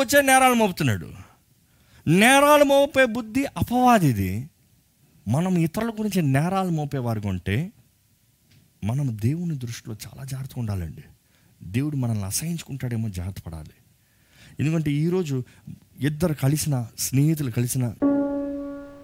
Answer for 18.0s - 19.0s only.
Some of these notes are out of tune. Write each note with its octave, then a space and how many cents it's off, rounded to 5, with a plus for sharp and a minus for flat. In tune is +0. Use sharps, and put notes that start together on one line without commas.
C#4 +30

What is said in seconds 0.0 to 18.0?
వచ్చే నేరాలు మోపుతున్నాడు. నేరాలు మోపే బుద్ధి అపవాదిది. మనం ఇతరుల గురించి నేరాలు మోపేవారు ఉంటే మనం దేవుని దృష్టిలో చాలా జాగ్రత్తగా ఉండాలండి. దేవుడు మనల్ని అసహించుకుంటాడేమో జాగ్రత్త పడాలి. ఎందుకంటే ఈరోజు ఇద్దరు కలిసిన స్నేహితులు కలిసిన